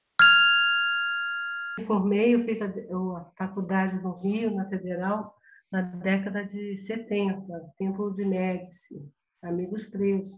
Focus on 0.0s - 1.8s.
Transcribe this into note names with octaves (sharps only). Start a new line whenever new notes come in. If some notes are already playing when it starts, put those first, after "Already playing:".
F6 G#6 F7